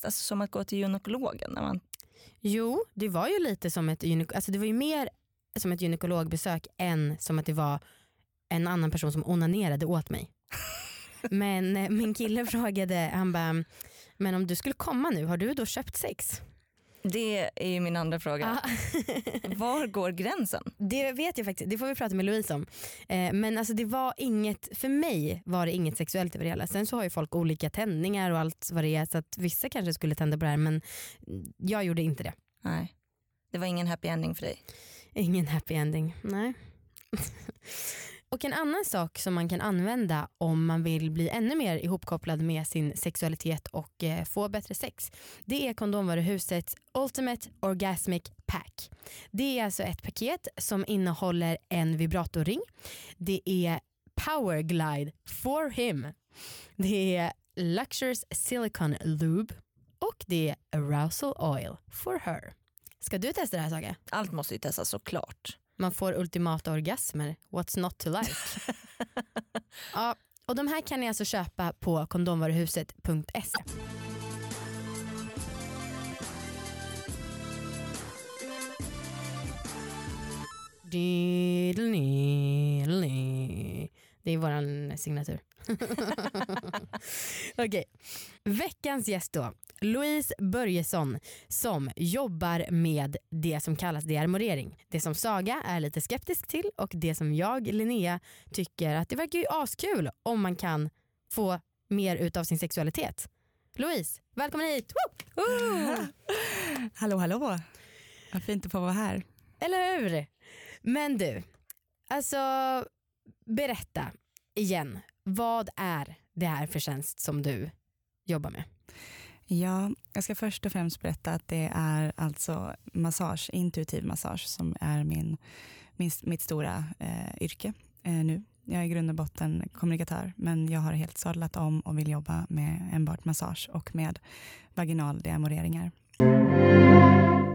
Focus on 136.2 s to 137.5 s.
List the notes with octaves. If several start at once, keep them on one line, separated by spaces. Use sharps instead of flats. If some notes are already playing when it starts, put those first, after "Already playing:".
Already playing: C3 A3
G2 D3 G3 C4 F4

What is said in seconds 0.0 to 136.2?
Alltså som att gå till gynekologen? När man, Jo, det var ju lite som ett, gynek- alltså det var ju mer som ett gynekologbesök än som att det var en annan person som onanerade åt mig. Men eh, min kille frågade, han bara, men om du skulle komma nu, har du då köpt sex? det är ju min andra fråga. Ja. Var går gränsen? Det vet jag faktiskt, det får vi prata med Louise om. Eh, men alltså det var inget, för mig var det inget sexuellt över det hela. Sen så har ju folk olika tändningar och allt vad det är så att vissa kanske skulle tända på det här men jag gjorde inte det. Nej. Det var ingen happy ending för dig. Ingen happy ending, nej. och en annan sak som man kan använda om man vill bli ännu mer ihopkopplad med sin sexualitet och eh, få bättre sex. Det är kondomvaruhusets Ultimate Orgasmic Pack. Det är alltså ett paket som innehåller en vibratorring. Det är Power Glide for him. Det är Luxurious silicon Lube och det är Arousal Oil for her. Ska du testa det här Saga? Allt måste ju testas såklart. Man får ultimata orgasmer. What's not to like? ja, och de här kan ni alltså köpa på kondomvaruhuset.se. Det är våran signatur. Okej, veckans gäst då. Louise Börjesson som jobbar med det som kallas dearmorering. Det som Saga är lite skeptisk till och det som jag, Linnea, tycker att det verkar ju askul om man kan få mer utav sin sexualitet. Louise, välkommen hit! Woo! Woo! Hallå hallå, vad fint att få vara här. Eller hur? Men du, alltså berätta igen. Vad är det här för tjänst som du jobbar med? Ja, jag ska först och främst berätta att det är alltså massage, intuitiv massage som är min, min, mitt stora eh, yrke eh, nu. Jag är i grund och botten kommunikatör men jag har helt sadlat om och vill jobba med enbart massage och med vaginal deamoreringar.